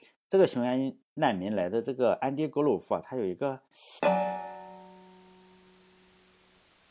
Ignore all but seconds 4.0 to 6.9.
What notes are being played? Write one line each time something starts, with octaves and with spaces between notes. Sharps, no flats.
F#3 D5 G#5 A5